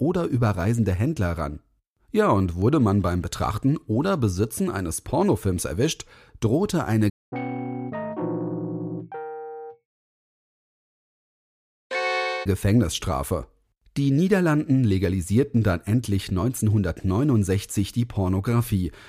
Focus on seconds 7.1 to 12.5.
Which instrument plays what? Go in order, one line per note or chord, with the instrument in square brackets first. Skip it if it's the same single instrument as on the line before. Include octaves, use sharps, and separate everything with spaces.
[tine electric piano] B2 B3 C#4 F#4 G5 C#7
G#1 A3 D#5 A#5
A#2 E3 F3 D4 D#4 F#4
A#4 G5
[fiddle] F#4 A4 [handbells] C5 A6 C#7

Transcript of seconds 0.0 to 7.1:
oder über reisende Händler ran. Ja, und wurde man beim Betrachten oder Besitzen eines Pornofilms erwischt, drohte eine